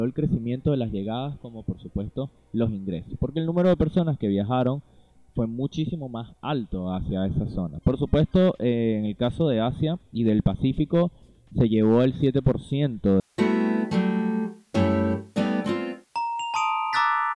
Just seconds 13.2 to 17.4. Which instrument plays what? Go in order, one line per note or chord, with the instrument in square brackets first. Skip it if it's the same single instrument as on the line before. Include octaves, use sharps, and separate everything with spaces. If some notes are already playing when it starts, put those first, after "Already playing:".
[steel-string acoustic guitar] G3 A3 B3 C4 E4 F#4
F#3 G3 A3
F#2 G3 A3 E4 G4 C#5
G3 A3 B3 D#4 D5
B3 C4 D#4 F4
[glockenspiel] A#5
F7
A5 C6 D#6 D7 F7
A#5 D6 E6 F#6 A6 B6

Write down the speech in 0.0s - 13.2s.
el crecimiento de las llegadas como por supuesto los ingresos, porque el número de personas que viajaron fue muchísimo más alto hacia esa zona. Por supuesto, eh, en el caso de Asia y del Pacífico se llevó el 7%